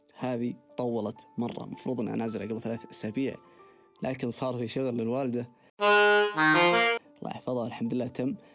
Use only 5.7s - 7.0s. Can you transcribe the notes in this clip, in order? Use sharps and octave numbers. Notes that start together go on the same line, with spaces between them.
G#3
D#3
F3
A#3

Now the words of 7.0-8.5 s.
الله يحفظها الحمد لله تم.